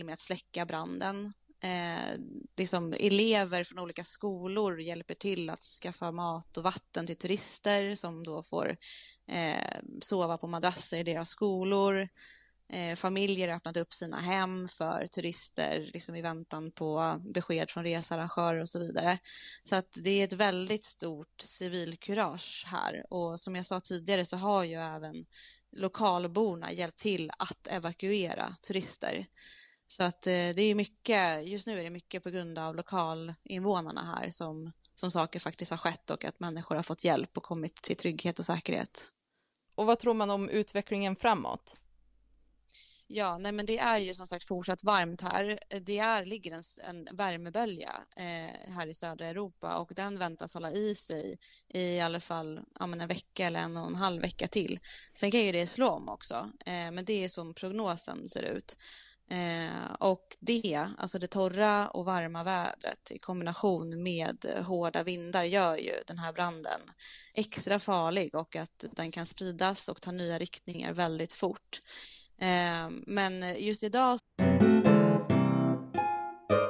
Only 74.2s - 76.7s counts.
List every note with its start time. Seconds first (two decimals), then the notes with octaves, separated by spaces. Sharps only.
74.39 F#2 C3 B3
74.60 A3 A#3 C4 F#4
74.84 D3 E3 G#3 A#3 F4 C5
75.30 C3 E3 G3 A#3 C4
75.94 F4 G#5
76.50 A#4 C5 D5 D#5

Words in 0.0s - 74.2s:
med att släcka branden. Eh, liksom elever från olika skolor hjälper till att skaffa mat och vatten till turister som då får eh, sova på madrasser i deras skolor. Eh, familjer har öppnat upp sina hem för turister liksom i väntan på besked från researrangörer och så vidare. Så att det är ett väldigt stort civilkurage här och som jag sa tidigare så har ju även lokalborna hjälpt till att evakuera turister. Så att eh, det är mycket, just nu är det mycket på grund av lokalinvånarna här som, som saker faktiskt har skett och att människor har fått hjälp och kommit till trygghet och säkerhet. Och vad tror man om utvecklingen framåt? Ja, nej men det är ju som sagt fortsatt varmt här. Det är, ligger en, en värmebölja eh, här i södra Europa och den väntas hålla i sig i alla fall ja, men en vecka eller en och en halv vecka till. Sen kan ju det slå om också, eh, men det är som prognosen ser ut. Eh, och det, alltså det torra och varma vädret i kombination med hårda vindar gör ju den här branden extra farlig och att den kan spridas och ta nya riktningar väldigt fort. Eh, men just idag